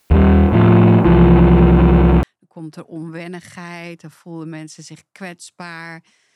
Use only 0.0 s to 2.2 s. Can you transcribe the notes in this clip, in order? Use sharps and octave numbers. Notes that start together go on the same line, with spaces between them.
D#2 G3
A2 F3
C2 E3 F3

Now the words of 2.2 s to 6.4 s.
dan komt er onwennigheid, dan voelen mensen zich kwetsbaar.